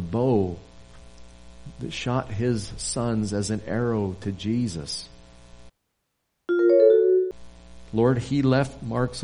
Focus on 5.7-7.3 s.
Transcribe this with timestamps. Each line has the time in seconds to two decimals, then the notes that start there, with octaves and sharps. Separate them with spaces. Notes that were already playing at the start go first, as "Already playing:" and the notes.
6.49 F4
6.59 A#4
6.70 C#5
6.80 A4
6.90 F#4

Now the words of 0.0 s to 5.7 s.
bow that shot his sons as an arrow to Jesus.